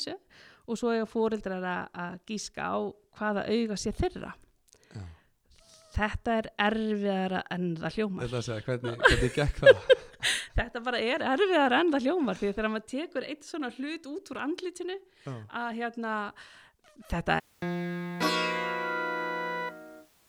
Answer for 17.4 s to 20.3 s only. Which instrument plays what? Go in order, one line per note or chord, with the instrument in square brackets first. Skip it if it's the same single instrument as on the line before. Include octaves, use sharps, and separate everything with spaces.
[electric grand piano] F3
[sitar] A#3 D#4 F#4 [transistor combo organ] B4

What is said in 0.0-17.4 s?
þessu og svo er fóreldrar að, gíska á hvaða auga sé þeirra. Þetta er erfiðara en það hljómar segja, hvernig, hvernig gekk það? þetta bara er erfiðara en það hljómar því þegar maður tekur eitt svona hlut út úr andlitinu Já. að hérna þetta